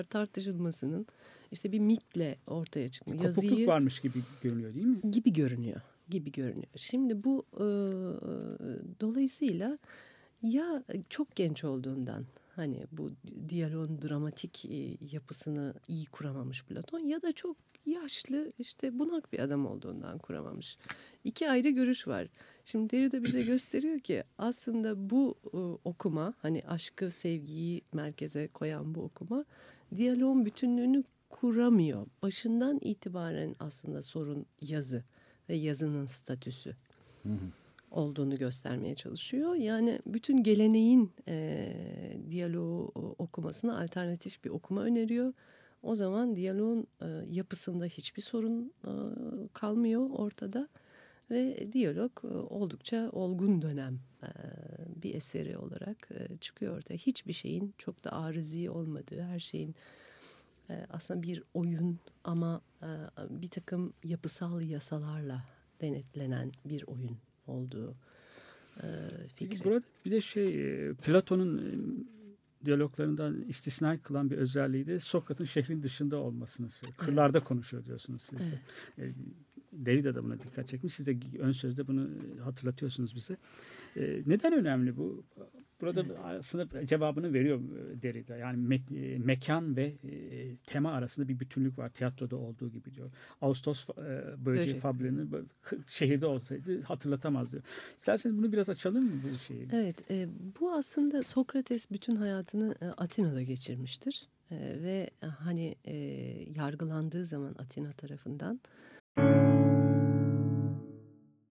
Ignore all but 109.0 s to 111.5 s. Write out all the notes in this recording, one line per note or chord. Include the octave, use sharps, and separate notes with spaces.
A2 D3 C#4